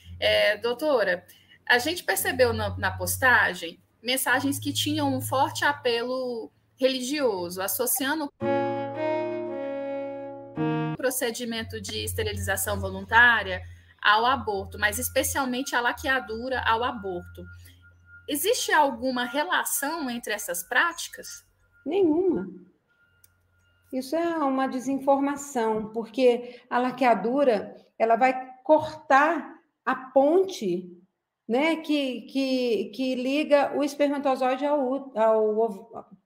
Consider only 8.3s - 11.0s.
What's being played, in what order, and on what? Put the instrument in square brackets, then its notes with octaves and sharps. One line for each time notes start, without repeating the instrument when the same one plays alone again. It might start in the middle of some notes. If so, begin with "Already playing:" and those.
[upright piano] A#2 [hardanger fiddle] C#4
[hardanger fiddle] D#4
C#4
[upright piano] D#3 [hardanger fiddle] A#3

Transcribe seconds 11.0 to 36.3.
procedimento de esterilização voluntária ao aborto, mas especialmente a laqueadura ao aborto. Existe alguma relação entre essas práticas? Nenhuma. Isso é uma desinformação, porque a laqueadura ela vai cortar a ponte né, que, que, que liga o espermatozoide ao, ao,